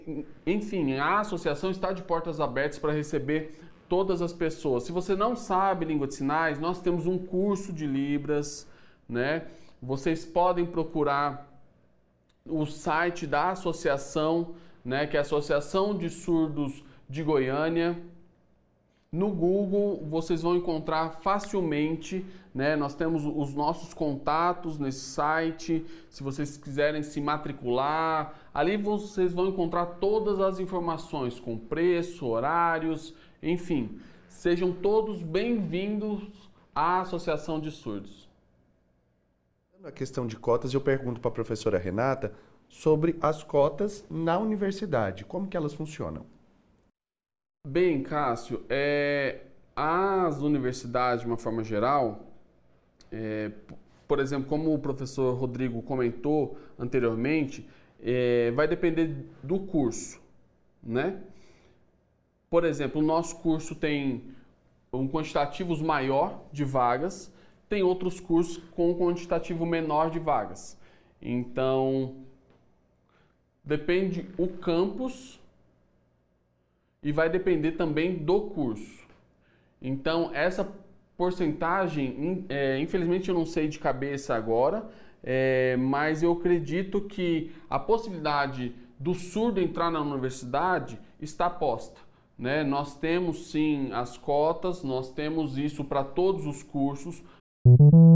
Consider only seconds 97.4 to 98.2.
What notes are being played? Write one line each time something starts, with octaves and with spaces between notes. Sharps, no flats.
B2
D3
E3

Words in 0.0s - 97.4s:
enfim, a associação está de portas abertas para receber todas as pessoas. Se você não sabe língua de sinais, nós temos um curso de Libras, né? Vocês podem procurar o site da associação, né, que é a Associação de Surdos de Goiânia. No Google vocês vão encontrar facilmente, né? Nós temos os nossos contatos nesse site. Se vocês quiserem se matricular, ali vocês vão encontrar todas as informações com preço, horários, enfim, sejam todos bem-vindos à Associação de Surdos. Na questão de cotas, eu pergunto para a professora Renata sobre as cotas na universidade. Como que elas funcionam? Bem, Cássio, é, as universidades, de uma forma geral, é, por exemplo, como o professor Rodrigo comentou anteriormente, é, vai depender do curso, né? Por exemplo, o nosso curso tem um quantitativo maior de vagas, tem outros cursos com um quantitativo menor de vagas. Então, depende o campus e vai depender também do curso. Então, essa porcentagem, é, infelizmente eu não sei de cabeça agora, é, mas eu acredito que a possibilidade do surdo entrar na universidade está posta. Né? Nós temos sim as cotas, nós temos isso para todos os cursos.